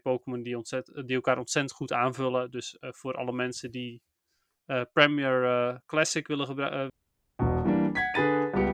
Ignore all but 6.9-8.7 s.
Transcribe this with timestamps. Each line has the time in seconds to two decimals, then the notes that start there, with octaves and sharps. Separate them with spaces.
7.39 E1 B2
7.64 E3 G3 A#3 D4
7.95 F#5 G#6 B6
8.14 D3 G#4 B4 A6 D#7
8.53 C#2 G3 B3 G4 C#7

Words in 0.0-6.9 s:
Pokémon die, ontzett- die elkaar ontzettend goed aanvullen. Dus voor alle mensen die Premier Classic willen,